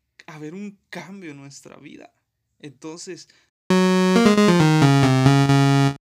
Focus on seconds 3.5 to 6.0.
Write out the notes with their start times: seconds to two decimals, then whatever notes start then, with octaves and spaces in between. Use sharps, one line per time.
3.70 F#3
4.16 A#3
4.26 G#3
4.37 G#3
4.48 F3
4.60 D#3
4.82 C#3
5.03 C3
5.26 C#3
5.48 C#3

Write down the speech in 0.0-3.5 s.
haber un cambio en nuestra vida. Entonces,